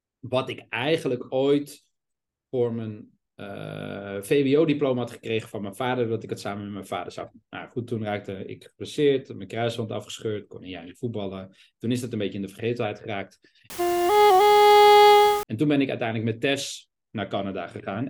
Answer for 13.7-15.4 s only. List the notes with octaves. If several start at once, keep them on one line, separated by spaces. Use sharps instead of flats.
F4
G#4
F#4
G#4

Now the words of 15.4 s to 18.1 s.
En toen ben ik uiteindelijk met Tess naar Canada gegaan.